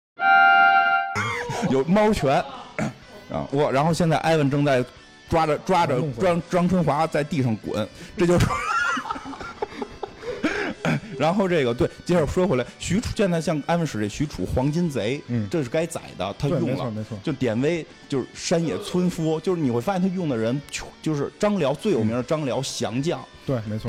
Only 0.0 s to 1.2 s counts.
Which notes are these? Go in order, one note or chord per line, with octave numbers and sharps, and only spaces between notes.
F5 G5 F6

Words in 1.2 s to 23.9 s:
有猫拳啊，我然后现在艾文正在抓着抓着张张春华在地上滚，这就是。然后这个对，接着说回来，许褚现在像安文史这许褚黄金贼，嗯。这是该宰的，他用了，没错没错。就典韦就是山野村夫，就是你会发现他用的人就是张辽最有名的张辽降将，对，没错。